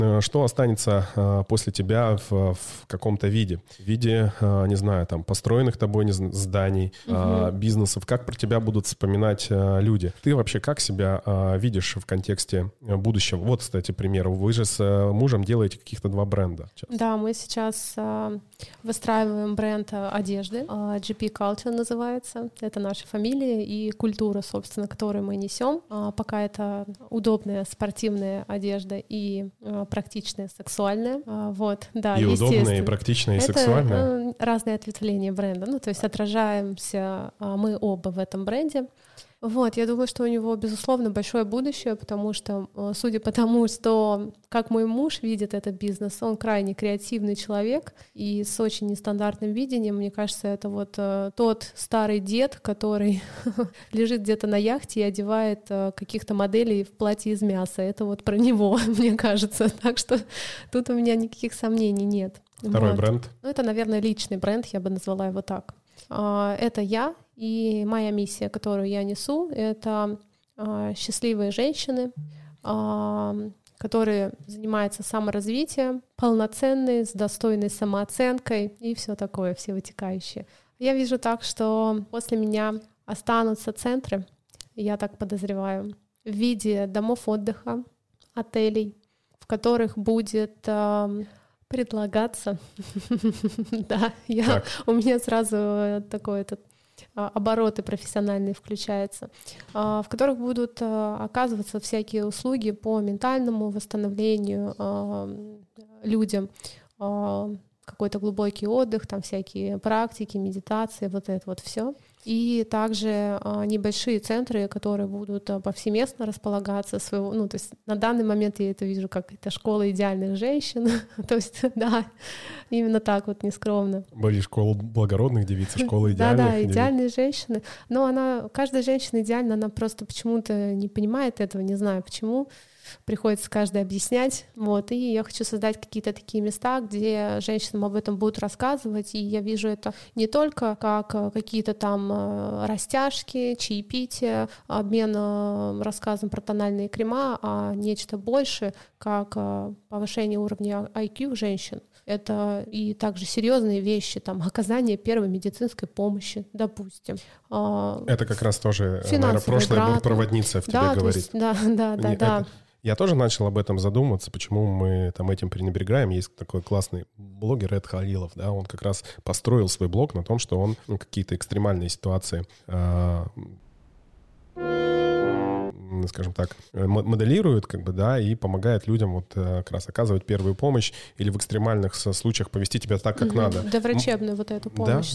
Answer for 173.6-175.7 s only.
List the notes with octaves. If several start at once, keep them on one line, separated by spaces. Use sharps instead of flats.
D#2 B3 F4
G2 B2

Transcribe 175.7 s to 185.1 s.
скажем так, моделирует, как бы, да, и помогает людям вот э, как раз оказывать первую помощь или в экстремальных случаях повести тебя так, как угу. надо. Да, врачебную вот эту помощь.